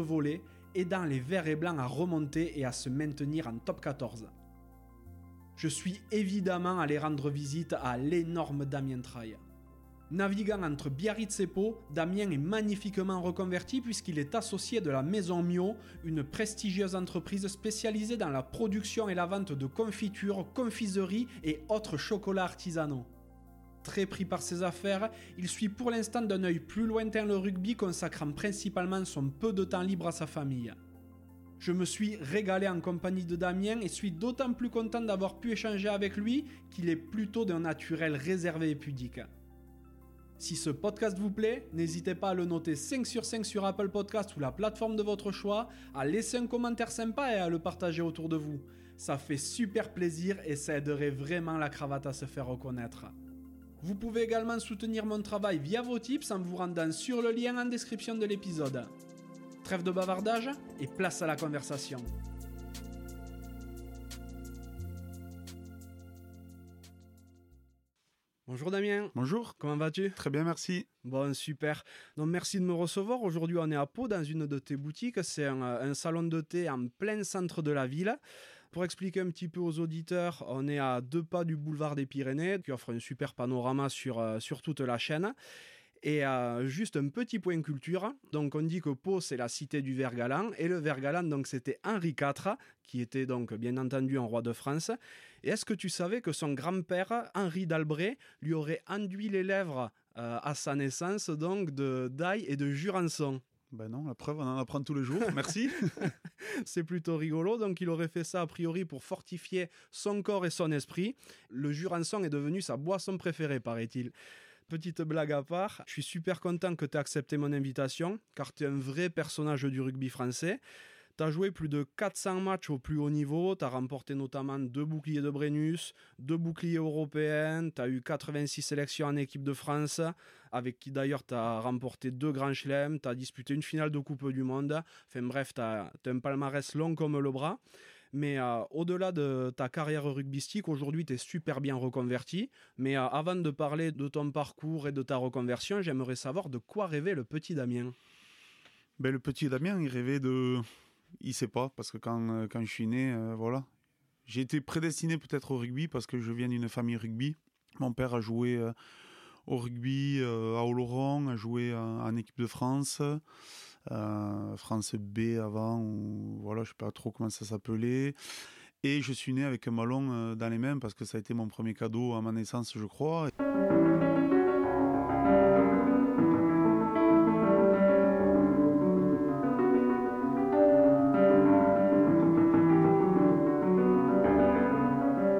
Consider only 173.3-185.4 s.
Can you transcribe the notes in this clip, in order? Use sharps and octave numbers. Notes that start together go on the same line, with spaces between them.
C#4
G3
E3
C#4
C#4
C#4
F#4
C#4
C#2
C#2
C#2
C#2
G3
C#3
F#2
B3
B3
B3
E3
E3
E4
A3
A3
E4
E3
A3
G3
G3
G3
C#4
G3
D2
D3
D3
D3
F#3
D3
D3
C#3
B3
F#4
B3
F#4
B3
C#3
G4
D4
C#3
C#3
C#3
G3
D3
G2
G3
G3
D3
E3
E3
E3
E3
G4
E3
F#3
D3
D3
F#4
F#3
B3
C#3
G3
D2
B3
B3
C#3
C#3
C#4
G3